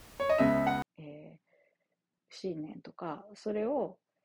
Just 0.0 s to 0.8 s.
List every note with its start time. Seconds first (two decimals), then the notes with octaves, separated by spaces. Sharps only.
0.20 C#5
0.29 D#5
0.38 C#2 C#3 G#3 B3 E5
0.67 F#5